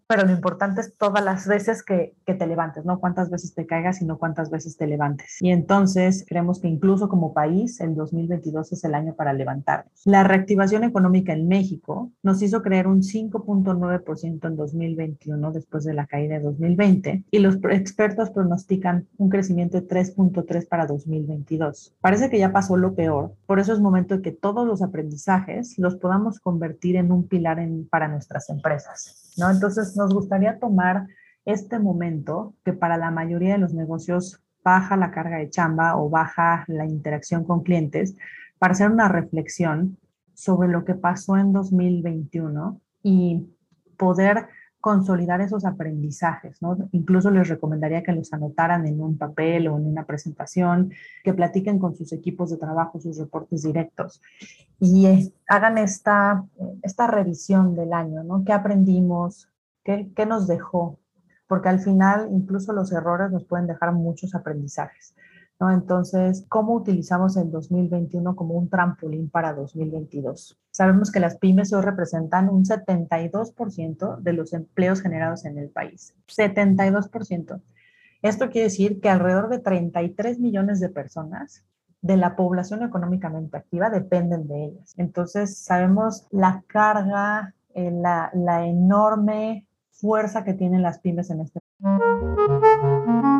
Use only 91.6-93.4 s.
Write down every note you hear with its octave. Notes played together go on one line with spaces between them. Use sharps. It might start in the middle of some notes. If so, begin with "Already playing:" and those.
G3
A#4
D#2
G#4
C#3
A4
C#3
A#3
C#4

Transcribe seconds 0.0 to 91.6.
pero lo importante es todas las veces que, que, te levantes, no cuántas veces te caigas, sino cuántas veces te levantes. Y entonces creemos que incluso como país, el 2022 es el año para levantarnos. La reactivación económica en México nos hizo creer un 5.9% en 2021 después de la caída de 2020 y los expertos pronostican un crecimiento de 3.3 para 2022. Parece que ya pasó lo peor, por eso es momento de que todos los aprendizajes los podamos convertir en un pilar en, para nuestras empresas, ¿no? Entonces nos gustaría tomar este momento que para la mayoría de los negocios baja la carga de chamba o baja la interacción con clientes para hacer una reflexión sobre lo que pasó en 2021 y poder consolidar esos aprendizajes, ¿no? Incluso les recomendaría que los anotaran en un papel o en una presentación, que platiquen con sus equipos de trabajo, sus reportes directos y eh, hagan esta, esta revisión del año, ¿no? ¿Qué aprendimos? ¿Qué, ¿Qué nos dejó? Porque al final incluso los errores nos pueden dejar muchos aprendizajes. Entonces, ¿cómo utilizamos el 2021 como un trampolín para 2022? Sabemos que las pymes hoy representan un 72% de los empleos generados en el país. 72%. Esto quiere decir que alrededor de 33 millones de personas de la población económicamente activa dependen de ellas. Entonces, sabemos la carga, eh, la, la enorme fuerza que tienen las pymes en este